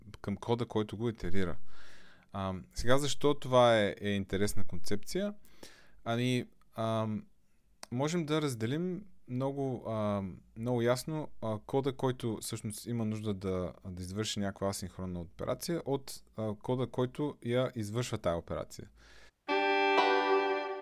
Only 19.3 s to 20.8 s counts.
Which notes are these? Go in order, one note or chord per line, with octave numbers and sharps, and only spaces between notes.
D4 G4
F#4 B4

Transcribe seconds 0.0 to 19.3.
към кода, който го итерира. А, сега защо това е, е интересна концепция? Ами, а, можем да разделим много, а, много ясно а, кода, който всъщност има нужда да, да извърши някаква асинхронна операция от а, кода, който я извършва тази операция.